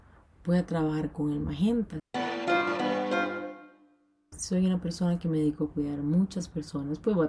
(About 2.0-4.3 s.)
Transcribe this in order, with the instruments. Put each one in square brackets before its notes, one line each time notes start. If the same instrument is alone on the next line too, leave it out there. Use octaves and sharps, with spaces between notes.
[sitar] A2 [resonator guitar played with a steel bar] B3
[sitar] G2 [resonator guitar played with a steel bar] F4 C5
[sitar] A2
[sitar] G2 [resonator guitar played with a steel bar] B3
[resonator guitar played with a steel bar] F4 C5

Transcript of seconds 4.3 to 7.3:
Si soy una persona que me dedico a cuidar a muchas personas, pues voy a